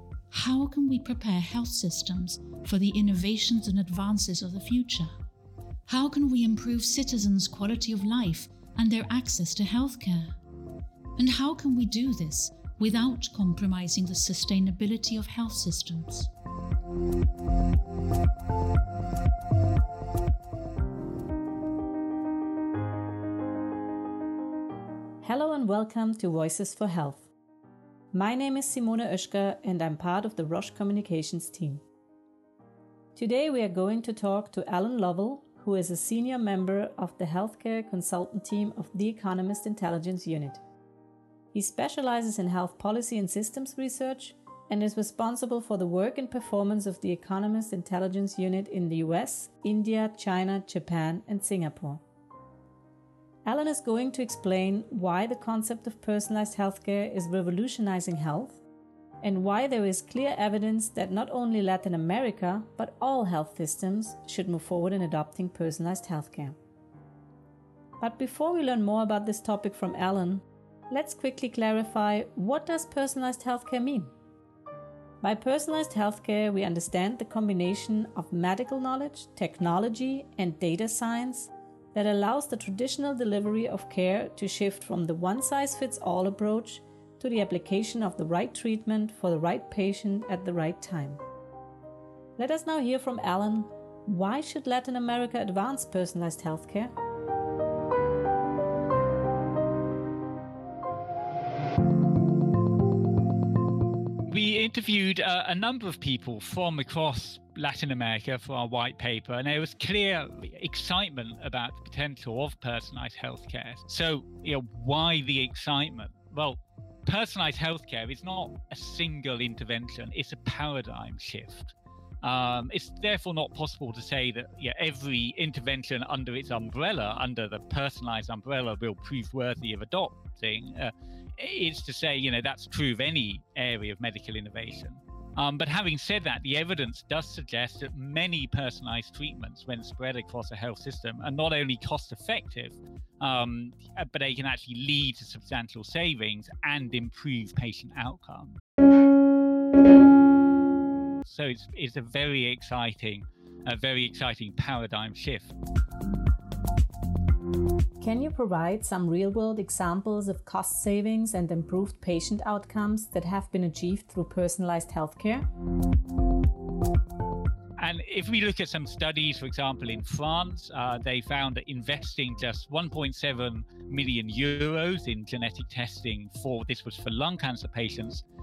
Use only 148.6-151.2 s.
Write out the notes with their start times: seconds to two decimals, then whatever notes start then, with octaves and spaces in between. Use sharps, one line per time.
148.78 C#4
149.73 C#4
149.85 C#4
149.97 C#4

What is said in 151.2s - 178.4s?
So it's, it's a very exciting, a very exciting paradigm shift. Can you provide some real world examples of cost savings and improved patient outcomes that have been achieved through personalized healthcare? And if we look at some studies, for example, in France, uh, they found that investing just 1.7 million euros in genetic testing for this was for lung cancer patients